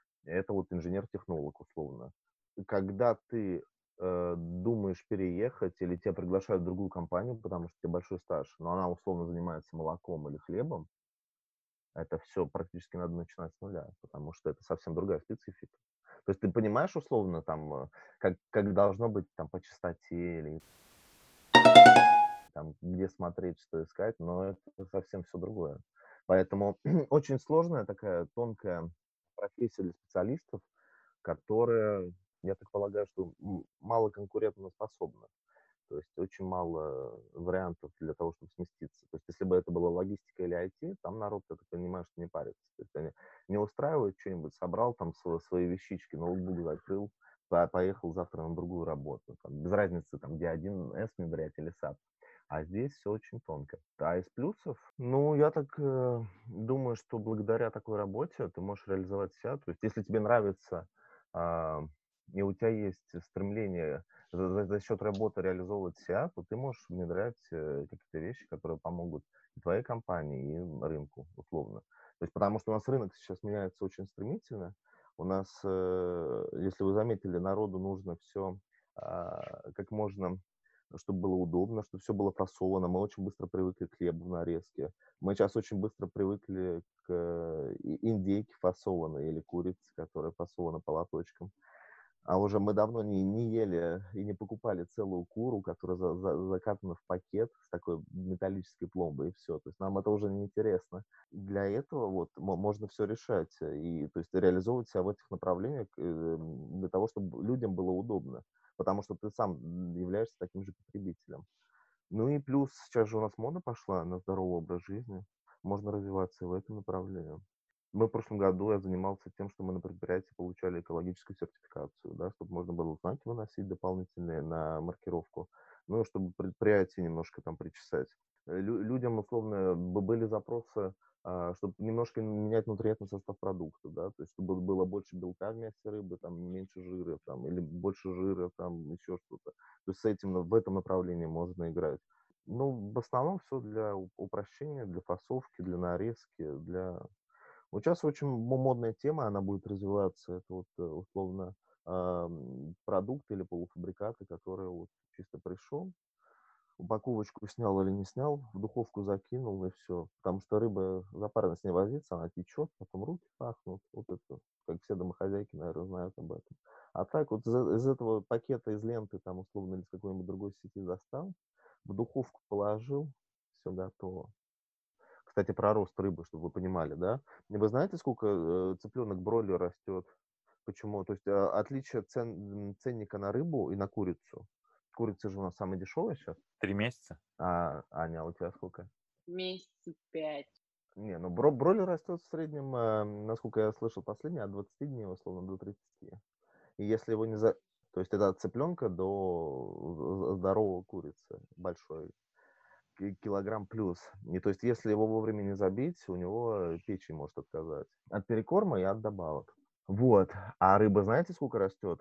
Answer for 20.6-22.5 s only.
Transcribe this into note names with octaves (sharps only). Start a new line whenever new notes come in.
A#5
E5
F5
F#5
G#5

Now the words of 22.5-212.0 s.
там где смотреть, что искать, но это совсем все другое. Поэтому очень сложная такая тонкая профессия для специалистов, которая, я так полагаю, что мало конкурентно способна. То есть очень мало вариантов для того, чтобы сместиться. То есть если бы это была логистика или IT, там народ, ты понимаешь, что не парится. То есть они не устраивают что-нибудь, собрал там свои вещички, ноутбук закрыл, поехал завтра на другую работу. Там, без разницы, там, где один S внедрять или SAP. А здесь все очень тонко. А из плюсов, ну, я так э, думаю, что благодаря такой работе ты можешь реализовать себя. То есть если тебе нравится э, и у тебя есть стремление за, за, счет работы реализовывать себя, то ты можешь внедрять э, какие-то вещи, которые помогут и твоей компании, и рынку, условно. То есть потому что у нас рынок сейчас меняется очень стремительно. У нас, э, если вы заметили, народу нужно все а, как можно чтобы было удобно, чтобы все было фасовано. Мы очень быстро привыкли к хлебу в нарезке. Мы сейчас очень быстро привыкли к э, индейке фасованной или курице, которая фасована по лоточкам. А уже мы давно не, не ели и не покупали целую куру, которая за, за, закатана в пакет с такой металлической пломбой, и все. То есть нам это уже не интересно. Для этого вот можно все решать и то есть реализовывать себя в этих направлениях э, для того, чтобы людям было удобно, потому что ты сам являешься таким же потребителем. Ну и плюс сейчас же у нас мода пошла на здоровый образ жизни. Можно развиваться и в этом направлении. Мы в прошлом году я занимался тем, что мы на предприятии получали экологическую сертификацию, да, чтобы можно было знаки выносить дополнительные на маркировку, ну, чтобы предприятие немножко там причесать. Лю- людям, условно, были запросы, а, чтобы немножко менять нутриентный состав продукта, да, то есть чтобы было больше белка в рыбы, там, меньше жира, там, или больше жира, там, еще что-то. То есть с этим, в этом направлении можно играть. Ну, в основном все для упрощения, для фасовки, для нарезки, для вот сейчас очень модная тема, она будет развиваться, это вот э, условно продукты или полуфабрикаты, которые вот чисто пришел, упаковочку снял или не снял, в духовку закинул и все. Потому что рыба запарно с ней возиться, она течет, потом руки пахнут. Вот это, как все домохозяйки, наверное, знают об этом. А так вот из, из этого пакета, из ленты, там, условно, или с какой-нибудь другой сети достал, в духовку положил, все готово. Кстати, про рост рыбы, чтобы вы понимали, да? Вы знаете, сколько э, цыпленок бройлер растет? Почему? То есть а, отличие цен, ценника на рыбу и на курицу. Курица же у нас самая дешевая сейчас. Три месяца. А, Аня, а у тебя сколько? Месяца пять. Не, ну бро, бройлер растет в среднем, э, насколько я слышал последний, от 20 дней, условно, до 30. И если его не за... То есть это от цыпленка до здорового курицы большой килограмм плюс. И то есть, если его вовремя не забить, у него печень может отказать. От перекорма и от добавок. Вот. А рыба, знаете, сколько растет?